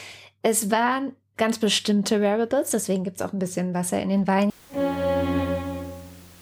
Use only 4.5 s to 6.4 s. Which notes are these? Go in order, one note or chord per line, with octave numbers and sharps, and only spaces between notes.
F2 C#4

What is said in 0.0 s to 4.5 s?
es waren ganz bestimmte Wearables, deswegen gibt es auch ein bisschen Wasser in den Wein